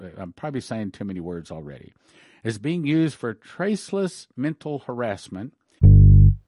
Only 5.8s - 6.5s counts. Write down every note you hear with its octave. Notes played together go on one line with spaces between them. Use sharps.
G1